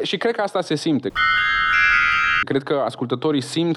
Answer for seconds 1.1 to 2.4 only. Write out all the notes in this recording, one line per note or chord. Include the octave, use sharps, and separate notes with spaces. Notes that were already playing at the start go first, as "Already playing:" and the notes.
D#6 E6 F#6 A#6 C7 G7
G6 G#6 F7 G7
F6 G#6 A#6 C7 D7 E7
D#6 F6 B6 C#7 D#7 F7
G#6 F7 G7
A#6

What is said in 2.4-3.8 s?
Cred că ascultătorii simt